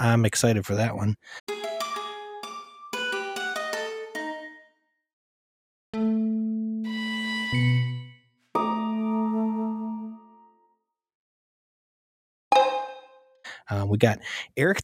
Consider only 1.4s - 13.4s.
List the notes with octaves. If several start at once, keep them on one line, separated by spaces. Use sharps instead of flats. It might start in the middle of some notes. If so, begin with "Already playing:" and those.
G#4
E5
D6
G#4
D6
B4
G4
F#5
D#5
A4
D#4
A3
B5
B2 C#7
A3 A#5 D6 D#6
C5 G#5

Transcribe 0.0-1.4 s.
I, am excited for that one.